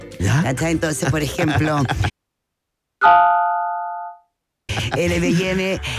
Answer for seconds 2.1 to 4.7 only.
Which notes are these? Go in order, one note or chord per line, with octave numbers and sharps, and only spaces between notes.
F5 G#5 A5 D#6 F6 F#6